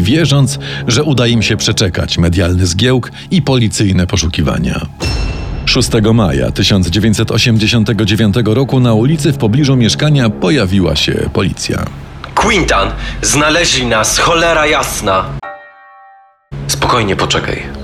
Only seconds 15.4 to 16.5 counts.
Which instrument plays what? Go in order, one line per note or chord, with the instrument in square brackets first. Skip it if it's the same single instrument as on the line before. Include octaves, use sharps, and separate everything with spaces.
[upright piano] D5 G5 C#6 E6 F6 A#6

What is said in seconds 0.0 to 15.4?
wierząc, że uda im się przeczekać medialny zgiełk i policyjne poszukiwania. 6 maja 1989 roku na ulicy w pobliżu mieszkania pojawiła się policja. Quintan, znaleźli nas, cholera jasna.